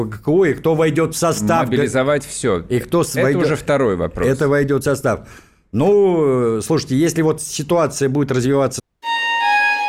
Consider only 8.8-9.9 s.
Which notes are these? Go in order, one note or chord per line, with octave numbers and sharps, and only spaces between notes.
A#5
G#5